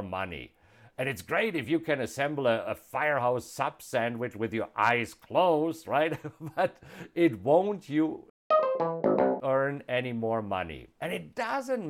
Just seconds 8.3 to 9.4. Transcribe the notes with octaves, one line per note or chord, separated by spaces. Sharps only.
D#5
C5
E3
G#1
C2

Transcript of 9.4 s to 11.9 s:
earn any more money. And it doesn't